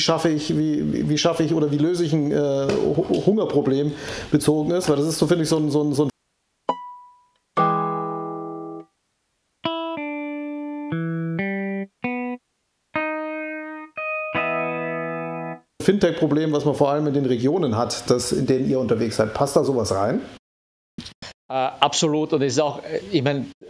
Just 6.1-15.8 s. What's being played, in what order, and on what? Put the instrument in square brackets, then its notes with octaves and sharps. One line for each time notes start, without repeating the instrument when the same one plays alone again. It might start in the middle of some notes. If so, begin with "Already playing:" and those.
[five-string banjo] B5
[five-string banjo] E3 G#3 [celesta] G5 D6
[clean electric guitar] E4
D4
E3
G3
B3
[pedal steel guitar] D#4
D#5
E3 B3 D#5 E5